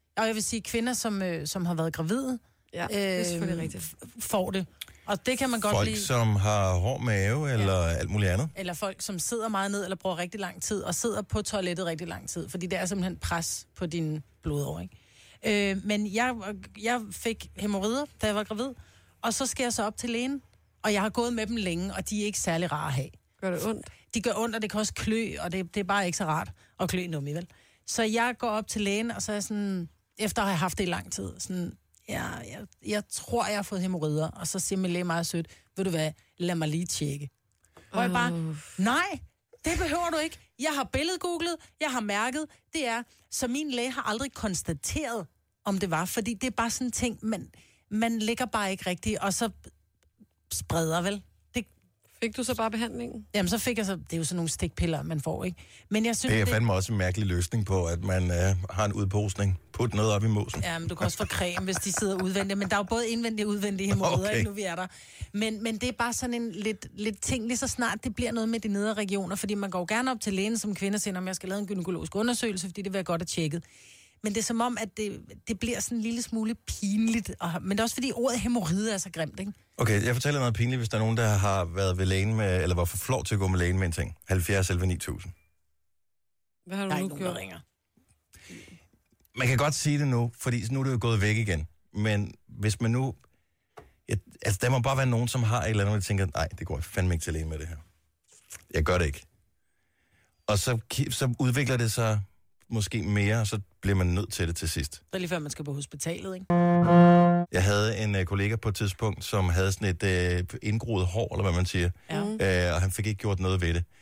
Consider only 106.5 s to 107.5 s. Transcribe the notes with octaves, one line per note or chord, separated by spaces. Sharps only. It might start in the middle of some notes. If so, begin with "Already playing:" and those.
Already playing: F3
F3